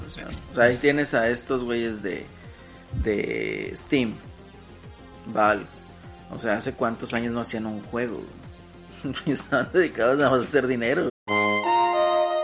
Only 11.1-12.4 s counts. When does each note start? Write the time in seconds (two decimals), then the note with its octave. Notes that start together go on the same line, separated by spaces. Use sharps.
11.29 G#2 C6
11.66 F4 A#5
11.95 D#5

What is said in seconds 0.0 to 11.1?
O sea, o sea, ahí tienes a estos güeyes de, de Steam, Valve. O sea, hace cuántos años no hacían un juego. Y Estaban dedicados nada más a hacer dinero.